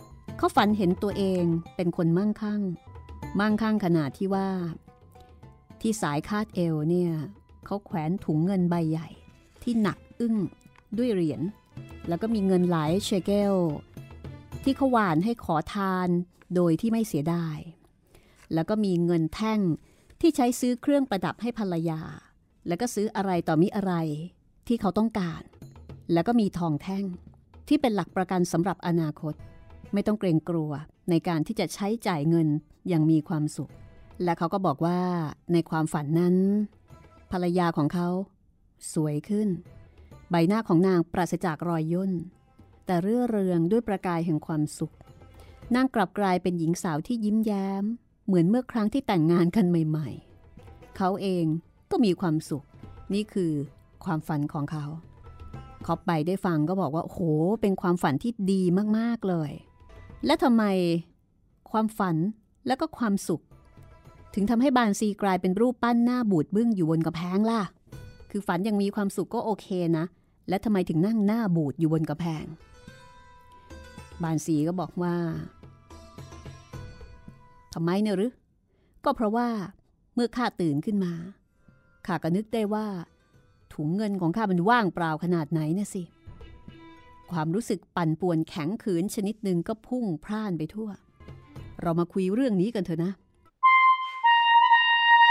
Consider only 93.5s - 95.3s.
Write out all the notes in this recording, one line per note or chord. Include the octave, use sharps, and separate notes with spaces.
C6
A#5
A#5
B5
A#5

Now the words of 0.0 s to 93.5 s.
เขาฝันเห็นตัวเองเป็นคนมั่งคั่งมั่งคั่งขนาดที่ว่าที่สายคาดเอวเนี่ยเขาแขวนถุงเงินใบใหญ่ที่หนักอึ้งด้วยเหรียญแล้วก็มีเงินหลายเชเกลที่เขาหวานให้ขอทานโดยที่ไม่เสียดายแล้วก็มีเงินแท่งที่ใช้ซื้อเครื่องประดับให้ภรรยาแล้วก็ซื้ออะไรต่อมิอะไรที่เขาต้องการแล้วก็มีทองแท่งที่เป็นหลักประกันสำหรับอนาคตไม่ต้องเกรงกลัวในการที่จะใช้จ่ายเงินอย่างมีความสุขและเขาก็บอกว่าในความฝันนั้นภรรยาของเขาสวยขึ้นใบหน้าของนางปราศจากรอยย่นแต่เรื่อเรืองด้วยประกายแห่งความสุขนางกลับกลายเป็นหญิงสาวที่ยิ้มแย้มเหมือนเมื่อครั้งที่แต่งงานกันใหม่ๆ เขาเองก็มีความสุขนี่คือความฝันของเขาคอปไปได้ฟังก็บอกว่าโหเป็นความฝันที่ดีมากๆเลยและทำไมความฝันและก็ความสุขถึงทำให้บานซีกลายเป็นรูปปั้นหน้าบูดบึ้งอยู่บนกระแพงล่ะคือฝันยังมีความสุขก็โอเคนะและทำไมถึงนั่งหน้าบูดอยู่บนกระแพงบานซีก็บอกว่าทำไมเนี่ยหรือก็เพราะว่าเมื่อข้าตื่นขึ้นมาข้าก็นึกได้ว่าถุงเงินของข้ามันว่างเปล่าขนาดไหนนะสิความรู้สึกปั่นป่วนแข็งขืนชนิดหนึ่งก็พุ่งพล่านไปทั่วเรามาคุยเรื่องนี้กันเถอะนะ